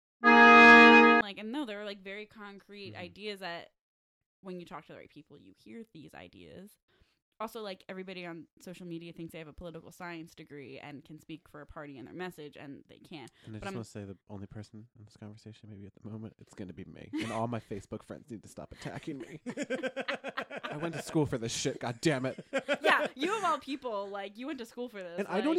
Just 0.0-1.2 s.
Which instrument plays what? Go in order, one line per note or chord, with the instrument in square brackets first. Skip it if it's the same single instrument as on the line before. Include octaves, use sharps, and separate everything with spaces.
[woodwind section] A#3 D#4 G#4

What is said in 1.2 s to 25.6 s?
Like and no, there are like very concrete Mhm. ideas that when you talk to the right people, you hear these ideas. Also, like everybody on social media thinks they have a political science degree and can speak for a party and their message, and they can't. And I But just I'm- want to say the only person in this conversation, maybe at the moment, it's going to be me. And all my Facebook friends need to stop attacking me. I went to school for this shit. God damn it! yeah, you of all people, like you went to school for this, And I don't